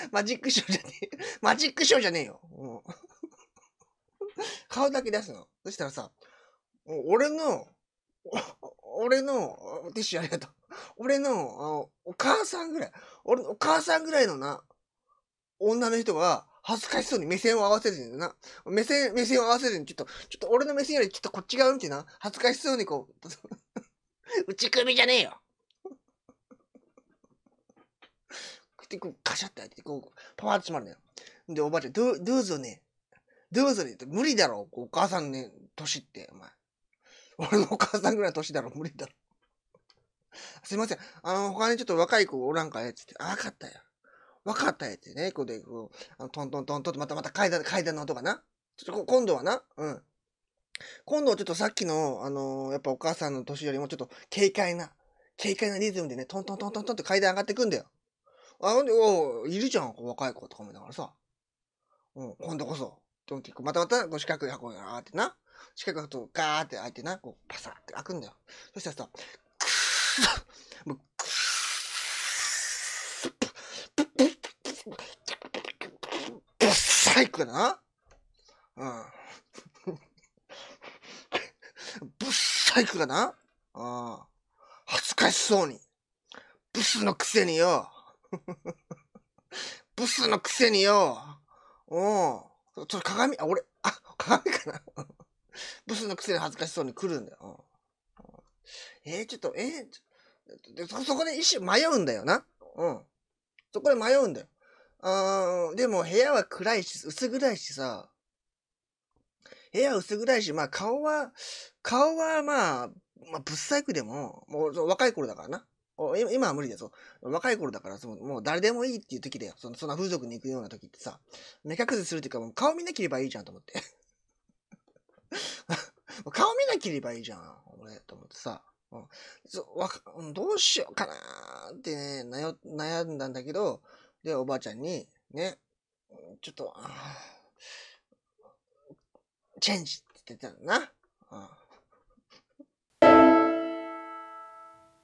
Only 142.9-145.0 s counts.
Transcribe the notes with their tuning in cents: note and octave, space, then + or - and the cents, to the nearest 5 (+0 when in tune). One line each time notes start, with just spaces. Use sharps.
E4 -5 A4 +0 F5 -45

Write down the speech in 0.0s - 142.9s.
マジックショーじゃねえ。マジックショーじゃねえよ。顔だけ出すの。そしたらさ、俺の、俺の、ティッシュありがとう。俺の、お母さんぐらい、俺のお母さんぐらいのな、女の人が、恥ずかしそうに目線を合わせずにな。目線、目線を合わせずに、ちょっと、ちょっと俺の目線よりちょっとこっち側見てな。恥ずかしそうにこう、内首じゃねえよ。ってこう、カシャって開いて、こう、パワーって閉まるんだよ。で、おばあちゃん、ど、どうぞね。どうぞね、無理だろ。お母さんね、年って、お前。俺のお母さんぐらい年だろ、無理だろ。すいません。あの、他にちょっと若い子おらんかいつって、あ、わかったよ。わかったよってね、こうで、こう、あのトントントントンってまたまた階段、階段の音がな。ちょっと今度はな、うん。今度はちょっとさっきの、あのー、やっぱお母さんの年よりもちょっと軽快な、軽快なリズムでね、トントントントントンって階段上がってくんだよ。あ、ほんで、おいるじゃん、若い子とかもいながらさ。うん、今度こそ。トンキックまたまた、こう四角い箱があってな。四角い箱ガーって開いてな、こう、パサって開くんだよ。そしたらさ、くっそもう、くっそぶっさいくな。うん。ぶっさいくがな。うん。恥ずかしそうに。ブスのくせによ。ブスのくせによ。おうん。ちょっと鏡、あ、俺、あ、鏡かな。ブスのくせに恥ずかしそうに来るんだよ。うん、えー、ちょっと、えー、そ、そこで一瞬迷うんだよな。うん。そこで迷うんだよ。あーでも部屋は暗いし、薄暗いしさ。部屋薄暗いし、まあ顔は、顔はまあ、まあ、ぶっ細工でも、もう若い頃だからな。今は無理だぞ。若い頃だから、その、もう誰でもいいっていう時だよ。その、そんな風俗に行くような時ってさ、目隠しするっていうか、もう顔見なければいいじゃんと思って。顔見なければいいじゃん、俺、と思ってさ。うん、そわどうしようかなーってね、悩んだんだけど、で、おばあちゃんに、ね、ちょっと、チェンジって言ってたんだな。うん